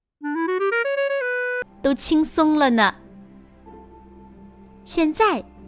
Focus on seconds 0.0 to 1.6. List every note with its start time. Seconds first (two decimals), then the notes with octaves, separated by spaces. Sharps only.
0.23 D4
0.35 E4
0.48 F#4
0.60 G4
0.72 A#4
0.85 C#5
0.97 C#5
1.10 C#5
1.21 B4